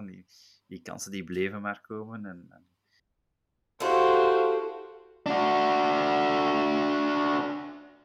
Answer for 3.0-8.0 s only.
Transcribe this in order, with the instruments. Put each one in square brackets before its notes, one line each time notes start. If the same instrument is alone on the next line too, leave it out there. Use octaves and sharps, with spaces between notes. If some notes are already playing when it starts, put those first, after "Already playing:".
[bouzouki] E4 A4 [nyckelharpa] F#4 G4 [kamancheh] C5 F5
[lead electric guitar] D4 F#4